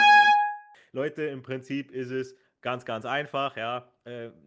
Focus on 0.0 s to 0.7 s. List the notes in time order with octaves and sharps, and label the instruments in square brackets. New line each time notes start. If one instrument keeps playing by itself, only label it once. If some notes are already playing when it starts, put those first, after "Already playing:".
Already playing: [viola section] G#5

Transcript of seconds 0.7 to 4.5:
Leute, im Prinzip ist es Ganz, ganz einfach, ja. Äh,